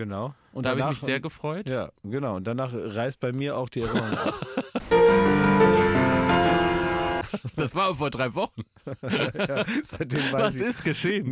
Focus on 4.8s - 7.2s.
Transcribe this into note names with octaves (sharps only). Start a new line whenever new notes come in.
F3 A#4
G2
D3
G2
F3 A4
F2
C3
F2
F2 F4
E3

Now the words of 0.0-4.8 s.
Genau. Und da habe ich mich sehr gefreut. Ja, genau. Und danach reißt bei mir auch die Erinnerung ab.